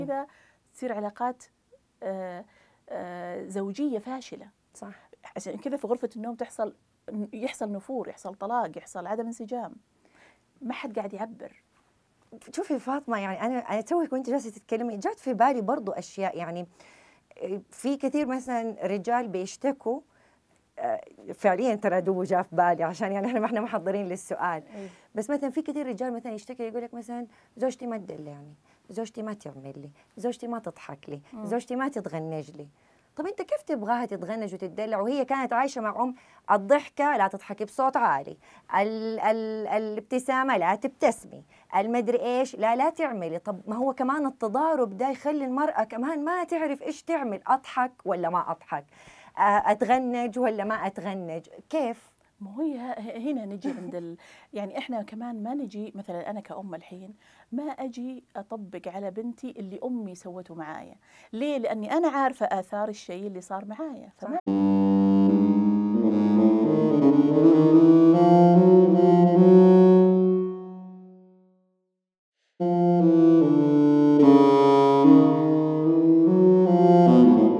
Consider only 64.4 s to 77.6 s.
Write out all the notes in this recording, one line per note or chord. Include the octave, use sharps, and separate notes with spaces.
G2
G#2
A#2
A2
G#2
A2
D#3
D3
C#3
D3
D#3
E3
D#3
E3
F3
F#3
E3
F3
F3
F#3
F3
E3
D3
D3
C#3
D#3
E3
F#3
F3
B2
G#2
A2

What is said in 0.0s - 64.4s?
كذا تصير علاقات آه، زوجية فاشلة. صح. عشان كذا في غرفة النوم تحصل يحصل نفور يحصل طلاق يحصل عدم انسجام. ما حد قاعد يعبر. شوفي فاطمة يعني أنا أنا توي كنت جالسة تتكلمي جات في بالي برضو أشياء يعني في كثير مثلا رجال بيشتكوا آه، فعليا ترى دوبه جاء في بالي عشان يعني إحنا ما إحنا محضرين للسؤال. أي. بس مثلا في كثير رجال مثلا يشتكي يقول لك مثلا زوجتي ما تدلعني زوجتي ما تعمل لي زوجتي ما تضحك لي زوجتي ما تتغنج لي. طب أنت كيف تبغاها تتغنج وتتدلع؟ وهي كانت عايشة مع أم الضحكة لا تضحكي بصوت عالي ال ال الابتسامة لا تبتسمي المدري إيش لا لا تعملي. طب ما هو كمان التضارب ده يخلي المرأة كمان ما تعرف إيش تعمل أضحك ولا ما أضحك؟ أتغنج ولا ما أتغنج؟ كيف؟ ما هي هنا نجي عند ال... يعني إحنا كمان ما نجي مثلا أنا كأم الحين ما أجي أطبق على بنتي اللي أمي سوته معايا، ليه؟ لأني أنا عارفة آثار الشيء اللي صار معايا، فما.